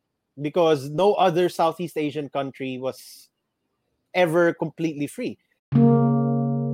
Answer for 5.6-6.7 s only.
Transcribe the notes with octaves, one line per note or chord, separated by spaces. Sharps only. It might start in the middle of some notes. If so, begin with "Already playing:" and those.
C#3 A#3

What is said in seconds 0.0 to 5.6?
because no other Southeast Asian country was ever completely free.